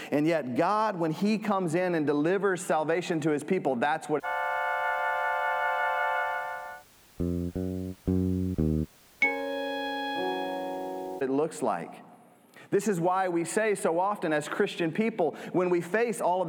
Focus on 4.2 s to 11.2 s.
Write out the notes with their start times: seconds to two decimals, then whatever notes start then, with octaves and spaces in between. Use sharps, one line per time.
4.24 C5 D5 F5 F#5 A5
7.20 F2
7.55 F#2
8.07 F#2
8.58 D#2
9.22 C#4 A#4 C5 G#5 C#7
10.15 E3 F#3